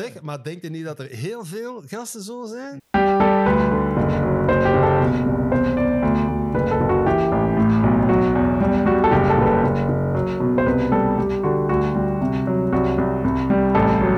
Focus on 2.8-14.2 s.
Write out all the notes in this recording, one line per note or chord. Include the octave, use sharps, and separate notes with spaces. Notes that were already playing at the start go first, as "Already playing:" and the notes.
G3 G4
G3 A4
D2 B4
D3
F#1
F#3
F#1 C5
G4
F#1
A4
B2
C2
E2 C5
E2 D5
D2
D2
F#1 B4
A4
F#1
F#4
E3 G4
A1
A2
B1
F#3 F#4
E2
G3
G3 F#4
A4
F#1 G4
A4
F#1 B4
A4
F#1
F#1
F#3
B2
C5
C2 B4
G3 A4
G3 G4
D3 F#4
D2 F#4
G3
C3
F#3
C2 F#4
C2
C2
G3
A1 A4
F#3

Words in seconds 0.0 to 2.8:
zeg. Maar denk je niet dat er heel veel gasten zo zijn?